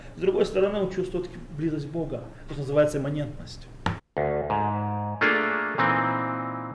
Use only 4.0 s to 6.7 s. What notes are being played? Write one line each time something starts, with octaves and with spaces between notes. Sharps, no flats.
D2
G#2
A3 A#3 D4 F4 G#4 A4
A#2 E3 C4 D#4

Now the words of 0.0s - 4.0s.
С другой стороны, он чувствует близость Бога, то, что называется имманентность.